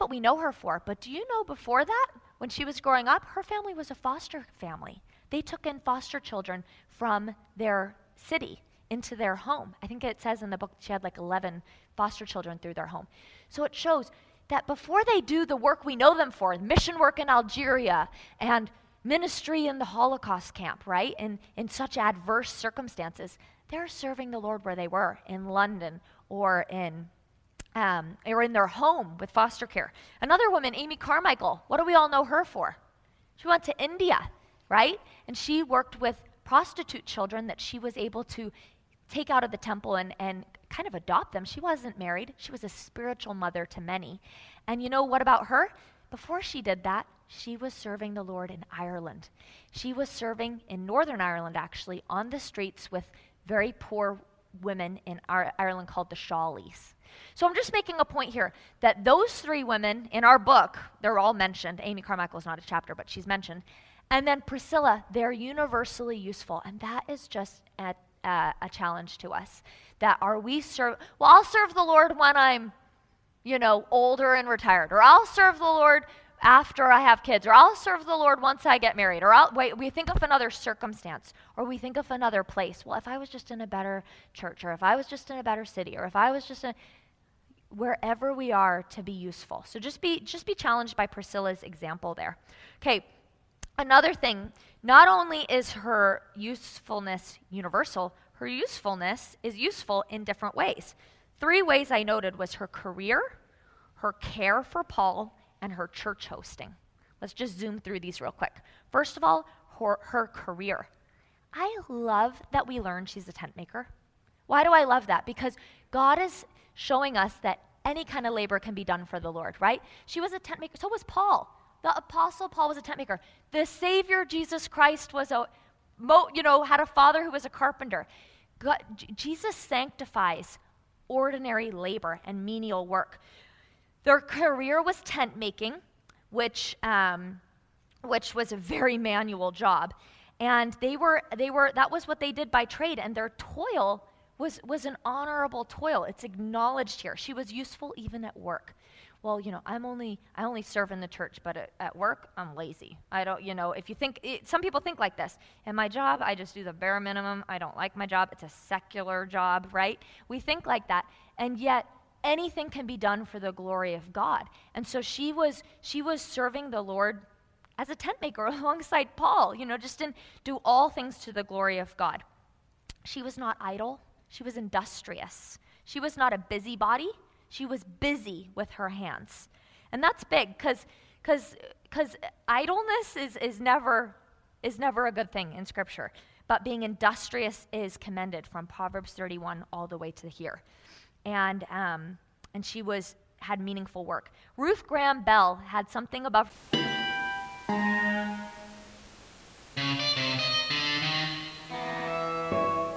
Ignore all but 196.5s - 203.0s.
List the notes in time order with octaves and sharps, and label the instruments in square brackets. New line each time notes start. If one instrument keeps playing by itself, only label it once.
[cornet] G5 [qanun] B5
[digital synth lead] G#3 [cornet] A#5
[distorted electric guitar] C#3
D5
C3
D#5
D3
D#3
[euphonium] E3 [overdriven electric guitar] A#3 B3
[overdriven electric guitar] E5
[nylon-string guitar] C#5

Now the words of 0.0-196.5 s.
what we know her for. But do you know before that, when she was growing up, her family was a foster family. They took in foster children from their city into their home. I think it says in the book she had like 11 foster children through their home. So it shows that before they do the work we know them for, mission work in Algeria and ministry in the Holocaust camp, right? In, in such adverse circumstances, they're serving the Lord where they were in London or in um, or in their home with foster care. Another woman, Amy Carmichael, what do we all know her for? She went to India, right? And she worked with prostitute children that she was able to take out of the temple and, and kind of adopt them. She wasn't married, she was a spiritual mother to many. And you know what about her? Before she did that, she was serving the Lord in Ireland. She was serving in Northern Ireland, actually, on the streets with very poor women in Ireland called the Shawlies. So I'm just making a point here that those three women in our book, they're all mentioned. Amy Carmichael is not a chapter, but she's mentioned. And then Priscilla, they're universally useful. And that is just a, a, a challenge to us. That are we serve, well, I'll serve the Lord when I'm, you know, older and retired, or I'll serve the Lord after I have kids, or I'll serve the Lord once I get married, or I'll, wait, we think of another circumstance, or we think of another place. Well, if I was just in a better church, or if I was just in a better city, or if I was just in, wherever we are to be useful. So just be just be challenged by Priscilla's example there. Okay. Another thing, not only is her usefulness universal, her usefulness is useful in different ways. Three ways I noted was her career, her care for Paul, and her church hosting. Let's just zoom through these real quick. First of all, her, her career. I love that we learned she's a tent maker. Why do I love that? Because God is showing us that any kind of labor can be done for the Lord, right? She was a tent maker. So was Paul. The apostle Paul was a tent maker. The Savior Jesus Christ was a, you know, had a father who was a carpenter. God, Jesus sanctifies ordinary labor and menial work. Their career was tent making, which, um, which was a very manual job. And they were, they were, that was what they did by trade. And their toil was, was an honorable toil. It's acknowledged here. She was useful even at work. Well, you know, I'm only I only serve in the church, but at, at work I'm lazy. I don't, you know, if you think it, some people think like this. In my job, I just do the bare minimum. I don't like my job. It's a secular job, right? We think like that, and yet anything can be done for the glory of God. And so she was she was serving the Lord as a tent maker alongside Paul, you know, just didn't do all things to the glory of God. She was not idle. She was industrious. She was not a busybody. She was busy with her hands. And that's big because because because idleness is, is never is never a good thing in scripture. But being industrious is commended from Proverbs 31 all the way to here. And um, and she was had meaningful work. Ruth Graham Bell had something above